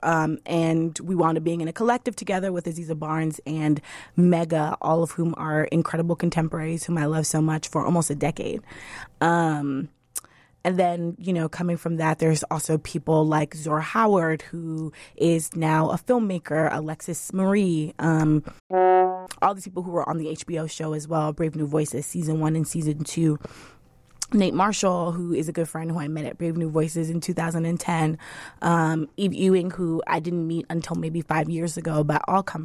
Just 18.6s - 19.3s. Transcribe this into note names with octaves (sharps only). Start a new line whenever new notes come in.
F#3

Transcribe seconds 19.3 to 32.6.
all these people who were on the HBO show as well, Brave New Voices, season one and season two. Nate Marshall, who is a good friend who I met at Brave New Voices in 2010, um, Eve Ewing, who I didn't meet until maybe five years ago, but all come